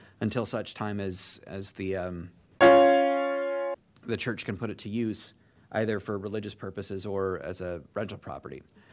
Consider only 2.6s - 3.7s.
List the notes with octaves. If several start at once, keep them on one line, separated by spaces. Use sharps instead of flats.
C#4 F4 C#5